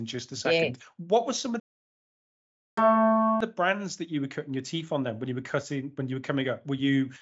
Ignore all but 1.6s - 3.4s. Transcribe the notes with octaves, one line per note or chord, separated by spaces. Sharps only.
A3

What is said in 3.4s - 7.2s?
the brands that you were cutting your teeth on then when you were cutting, when you were coming up? Were you,